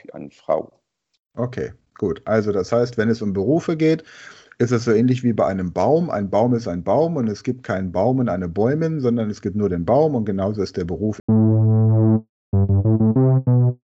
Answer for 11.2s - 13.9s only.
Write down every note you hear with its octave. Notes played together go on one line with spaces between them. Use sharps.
A2
G2
G2
A2
A2
C3
B2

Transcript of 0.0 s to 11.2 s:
für eine Frau. Okay, gut. Also das heißt, wenn es um Berufe geht, ist es so ähnlich wie bei einem Baum. Ein Baum ist ein Baum und es gibt keinen Baum und eine Bäumin, sondern es gibt nur den Baum und genauso ist der Beruf